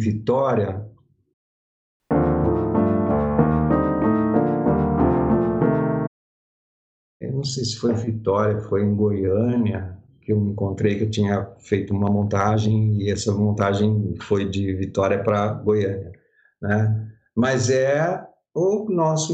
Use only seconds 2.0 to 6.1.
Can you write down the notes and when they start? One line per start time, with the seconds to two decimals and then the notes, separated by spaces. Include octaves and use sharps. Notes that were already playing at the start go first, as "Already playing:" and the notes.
2.11 D#2 D3 F3 C4
2.43 A2 F3 A3 D#4
2.74 G2 F3 A3
3.07 D2 D3 A3
3.38 D#2 D#3 A#3
3.70 D3 G3 C4 D#4
4.02 A2 A3 D#4
4.34 D3 F3 A#3
4.66 D#2 D3 G3 A#3
4.98 D2 C3 F3
5.30 A#2 F3 A3
5.61 C3 D#3 A3